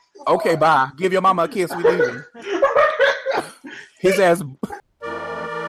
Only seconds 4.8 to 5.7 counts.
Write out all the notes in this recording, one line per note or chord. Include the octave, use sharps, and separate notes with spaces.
F2 E3 A3 A#4 D5
E3 A3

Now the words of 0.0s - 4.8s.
Okay, bye. Give your mama a kiss. We leaving. His ass,